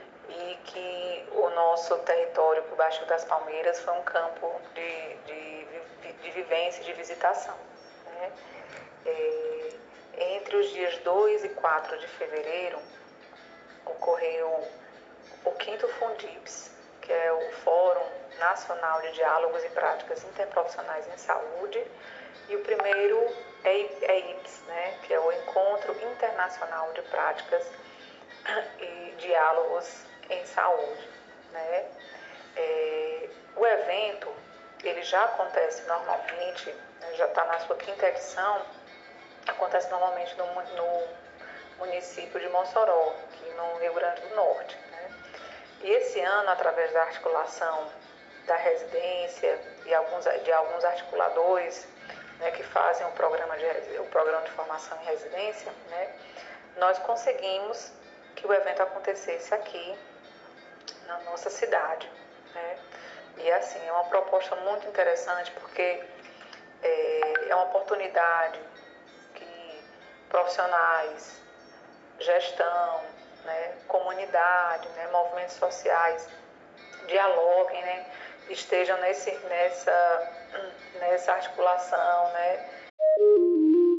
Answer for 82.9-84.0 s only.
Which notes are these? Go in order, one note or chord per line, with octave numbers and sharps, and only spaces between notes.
D#5
G#4
F4
D#4
F4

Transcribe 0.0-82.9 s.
e que o nosso território por baixo das Palmeiras foi um campo de, de, de vivência de visitação. Né? É, entre os dias 2 e 4 de fevereiro ocorreu o quinto Fundips, que é o Fórum Nacional de Diálogos e Práticas Interprofissionais em Saúde, e o primeiro é, é IPS, né, que é o Encontro Internacional de Práticas e Diálogos em Saúde. Né. É, o evento ele já acontece normalmente, né, já está na sua quinta edição, acontece normalmente no, no município de Mossoró, aqui no Rio Grande do Norte. Né? E esse ano, através da articulação da residência e alguns, de alguns articuladores né, que fazem o programa, de, o programa de formação em residência, né, nós conseguimos que o evento acontecesse aqui na nossa cidade. Né? E assim, é uma proposta muito interessante porque é, é uma oportunidade profissionais, gestão, né, comunidade, né, movimentos sociais dialoguem, né, estejam nesse, nessa, nessa articulação né,